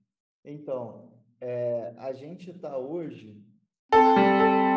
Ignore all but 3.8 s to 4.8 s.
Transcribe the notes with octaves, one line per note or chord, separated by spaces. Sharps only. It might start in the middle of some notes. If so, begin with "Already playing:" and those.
C4 A4
G3
A4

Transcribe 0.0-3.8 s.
Então, é, a gente está hoje